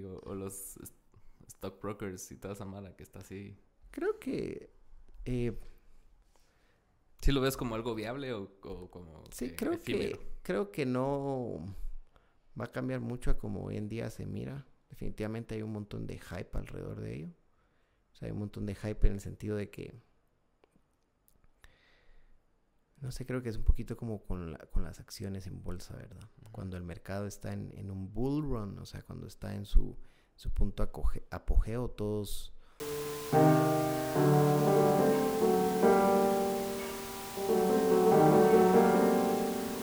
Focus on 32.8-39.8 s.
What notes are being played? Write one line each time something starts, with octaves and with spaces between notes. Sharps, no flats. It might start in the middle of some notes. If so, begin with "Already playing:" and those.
Already playing: D3
C3 D#3
D3 F#3
A3
G3
F#3 A3
A3 C4
F#3 A3
G3 A#3
G3
F#3 A3
A3 C4
F#3 A3
A3
D#3 G3
F#3 A3
F#3 A3
G3 A#3
A3 C4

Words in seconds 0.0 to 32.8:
o, los stockbrokers y toda esa mala que está así. Creo que... Eh, ¿Sí lo ves como algo viable o, como... Sí, creo que, creo que no va a cambiar mucho a como hoy en día se mira. Definitivamente hay un montón de hype alrededor de ello. O sea, hay un montón de hype en el sentido de que no sé, creo que es un poquito como con, con las acciones en bolsa, ¿verdad? Cuando el mercado está en, un bull run, o sea, cuando está en su, su punto apogeo, todos,